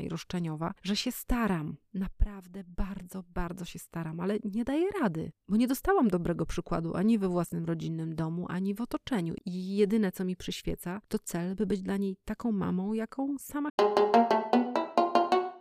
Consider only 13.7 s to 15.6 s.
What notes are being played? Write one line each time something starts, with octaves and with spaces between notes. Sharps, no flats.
G#3
G#3
A#3
A3
B3
E4
F4
F4
F#4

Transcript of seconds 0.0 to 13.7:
i roszczeniowa, że się staram. Naprawdę bardzo, bardzo się staram, ale nie daję rady, bo nie dostałam dobrego przykładu ani we własnym rodzinnym domu, ani w otoczeniu. I jedyne, co mi przyświeca, to cel, by być dla niej taką mamą, jaką sama